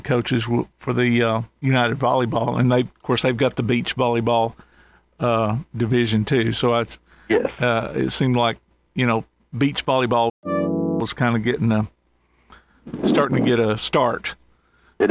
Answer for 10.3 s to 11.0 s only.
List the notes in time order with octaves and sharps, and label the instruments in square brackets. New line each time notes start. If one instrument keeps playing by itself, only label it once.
[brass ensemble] F#2 E3 A3 D5